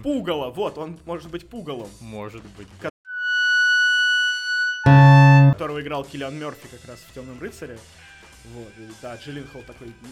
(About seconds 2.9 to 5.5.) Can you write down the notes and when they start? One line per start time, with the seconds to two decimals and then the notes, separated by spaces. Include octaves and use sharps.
3.08 F#6
4.86 C#3 A5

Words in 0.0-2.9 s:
Пугало, вот, он может быть пугалом. Может быть, да.